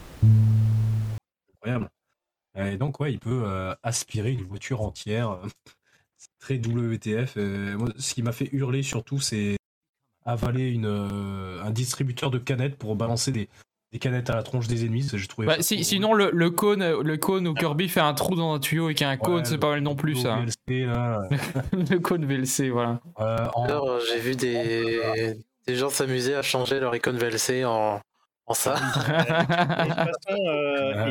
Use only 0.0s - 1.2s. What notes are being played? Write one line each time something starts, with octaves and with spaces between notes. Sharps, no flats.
A2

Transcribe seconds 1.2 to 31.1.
Incroyable. Et donc, ouais, il peut euh, aspirer une voiture entière. C'est très WTF. Moi, ce qui m'a fait hurler surtout, c'est avaler une, euh, un distributeur de canettes pour balancer des, des canettes à la tronche des ennemis. ça, J'ai trouvé. Bah, si- sinon, le, le cône, le cône où Kirby fait un trou dans un tuyau et qu'il y a un cône, Ouais, c'est pas mal non plus ça. VLC, là, le cône VLC, voilà. euh, en- euh, j'ai vu des... des gens s'amuser à changer leur icône VLC en, en ça. De toute façon, euh, Ouais.